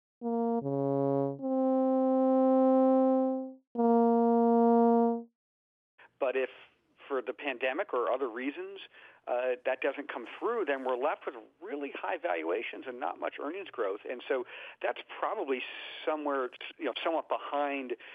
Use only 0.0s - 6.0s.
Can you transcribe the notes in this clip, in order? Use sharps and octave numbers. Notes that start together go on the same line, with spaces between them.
A#3
C#3
C4
A#3